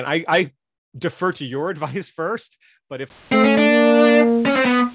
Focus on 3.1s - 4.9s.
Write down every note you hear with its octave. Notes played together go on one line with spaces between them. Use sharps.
A3 C4
C#4
D4
A#3
C#4
C4
B3